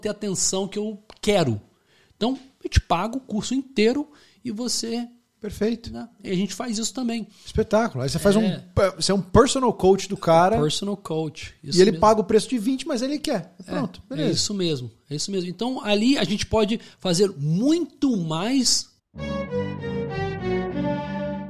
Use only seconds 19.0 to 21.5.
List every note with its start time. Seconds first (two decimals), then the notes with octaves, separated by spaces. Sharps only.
19.18 D2 C#3 G3 C#5
19.49 G1 G2 D3 G3 B4
19.80 E2 C#3 G3 A#4
20.10 G1 F#2 E3 G4
20.41 A#1 A#2 F#3 F#4
20.72 C#2 B2 F#3 D4
21.02 D2 D3 G3